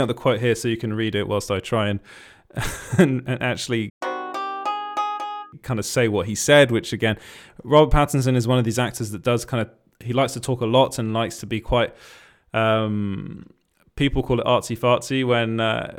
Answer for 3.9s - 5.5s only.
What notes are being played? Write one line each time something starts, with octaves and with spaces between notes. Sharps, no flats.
D#3 G3 C4 F#4
G4
G#4
G#4
G#4